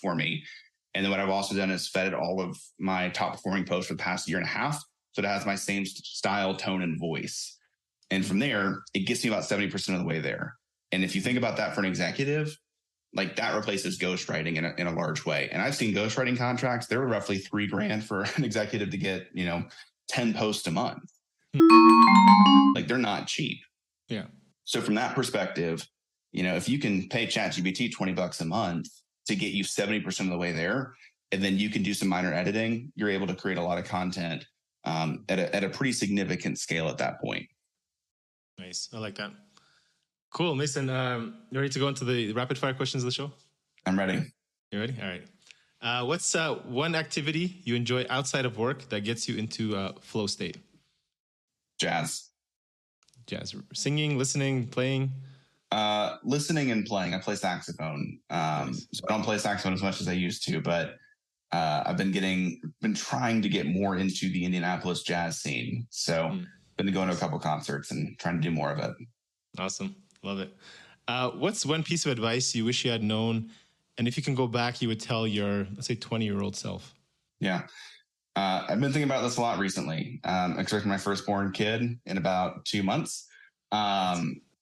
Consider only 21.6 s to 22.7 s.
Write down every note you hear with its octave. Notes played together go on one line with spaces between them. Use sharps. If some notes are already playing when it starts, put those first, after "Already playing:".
Already playing: E4
A#3 C#6
A#3 C#6
C6
G3
A#5
G#3 C6
C#4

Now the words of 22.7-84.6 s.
Like they're not cheap. Yeah. So from that perspective, you know, if you can pay ChatGPT 20 bucks a month to get you 70% of the way there, and then you can do some minor editing, you're able to create a lot of content um, at, a, at a pretty significant scale at that point. Nice. I like that. Cool. Mason, um, you ready to go into the rapid fire questions of the show? I'm ready. You ready? All right. Uh, what's uh, one activity you enjoy outside of work that gets you into a flow state? Jazz. Jazz. Singing, listening, playing? Uh, listening and playing. I play saxophone. Um, nice. So I don't play saxophone as much as I used to, but uh, I've been getting, been trying to get more into the Indianapolis jazz scene. So mm. been going to a couple concerts and trying to do more of it. Awesome. Love it. Uh, what's one piece of advice you wish you had known? And if you can go back, you would tell your, let's say, 20 year old self? Yeah. Uh, I've been thinking about this a lot recently. Um, expecting my firstborn kid in about two months. Um,